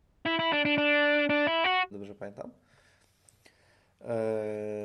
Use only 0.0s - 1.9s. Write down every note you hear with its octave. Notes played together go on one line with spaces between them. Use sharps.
E4
E4
D4
D4
D4
D4
E4
F#4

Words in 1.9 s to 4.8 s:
dobrze pamiętam. E,